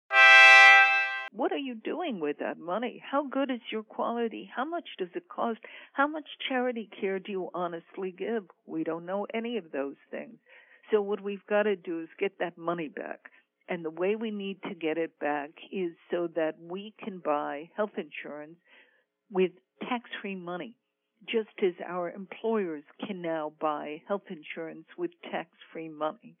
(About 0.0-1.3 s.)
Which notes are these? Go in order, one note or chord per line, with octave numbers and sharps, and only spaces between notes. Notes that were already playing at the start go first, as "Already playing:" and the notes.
G4 C5 E5